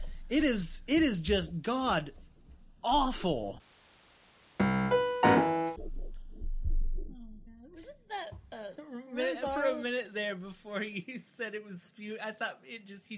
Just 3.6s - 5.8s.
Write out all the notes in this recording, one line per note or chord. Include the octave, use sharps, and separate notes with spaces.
C2
B4
A1 F#2 B3 F#5 A#5
E3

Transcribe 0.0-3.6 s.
it is. It is just god awful.